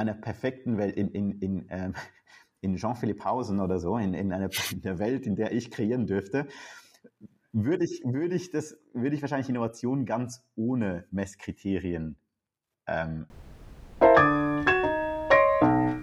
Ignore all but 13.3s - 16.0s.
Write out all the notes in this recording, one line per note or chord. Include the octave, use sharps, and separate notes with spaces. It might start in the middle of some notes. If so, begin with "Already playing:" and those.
E4 A#4 C5 E5 F5 A5
D3 D6 D#6 G#6 A6
F#4 G#6 E7
D#4
C#5 D#5 C6 A#6 D7
B1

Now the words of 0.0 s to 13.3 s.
einer perfekten Welt, in, in, in, ähm, in Jean-Philippe Hausen oder so, in, in, einer, in der Welt, in der ich kreieren dürfte, würde ich, würde ich das, würde ich wahrscheinlich Innovation ganz ohne Messkriterien ähm,